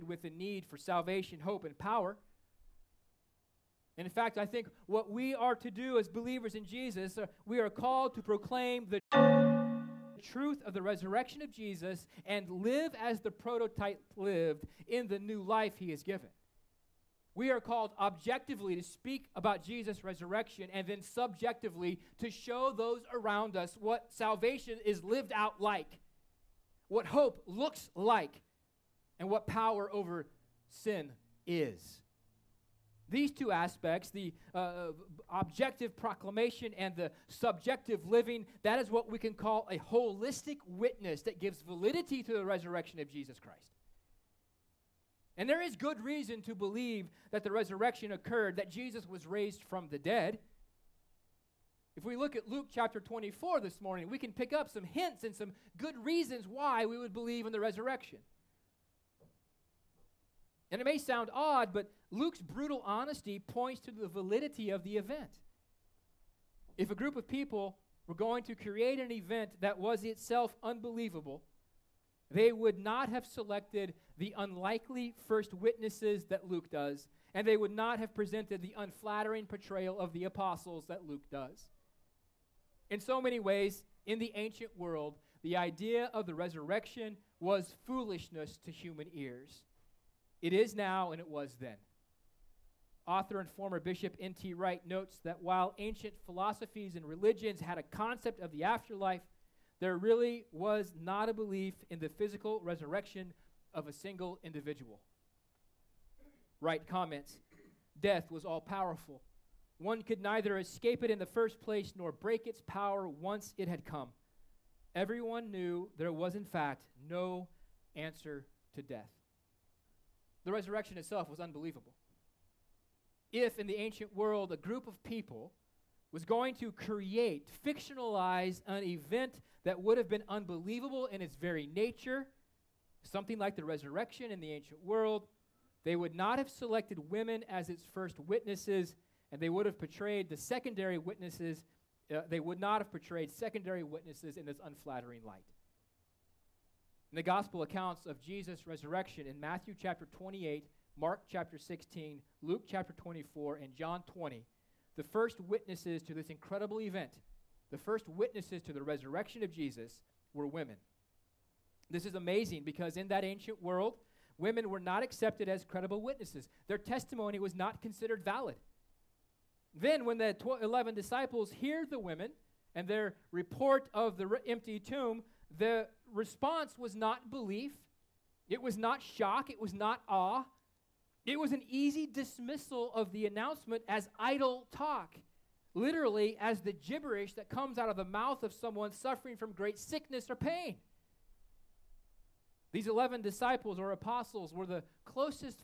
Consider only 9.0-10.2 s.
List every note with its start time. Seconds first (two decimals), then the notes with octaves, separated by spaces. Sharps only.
9.12 D#3 A#3 C#4 C#5 G#5 D6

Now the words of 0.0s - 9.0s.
with the need for salvation, hope, and power. In fact, I think what we are to do as believers in Jesus, uh, we are called to proclaim the